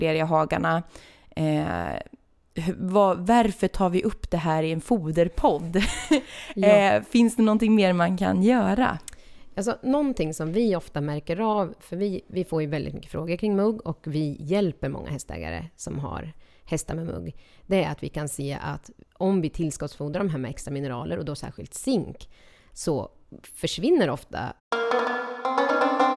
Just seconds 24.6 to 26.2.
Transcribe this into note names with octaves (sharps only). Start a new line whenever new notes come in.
A#3
B3
A#3
B3
C4
B3 C#4
C#4 D#4
C4 D4
C4 D4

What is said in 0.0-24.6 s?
leriga hagarna eh, vad, varför tar vi upp det här i en foderpodd? Ja. eh, finns det någonting mer man kan göra? Alltså, någonting som vi ofta märker av, för vi, vi får ju väldigt mycket frågor kring mugg och vi hjälper många hästägare som har hästar med mugg, det är att vi kan se att om vi tillskottsfodrar de här med extra mineraler och då särskilt zink, så försvinner ofta